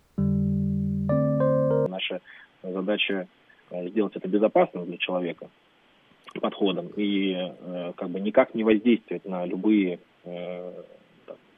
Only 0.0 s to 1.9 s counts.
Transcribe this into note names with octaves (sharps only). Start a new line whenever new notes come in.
F2 D3 G3
D3 A3 C4 D5
C5
A#4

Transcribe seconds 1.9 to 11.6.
Наша задача э, сделать это безопасным для человека подходом и э, как бы никак не воздействовать на любые, э,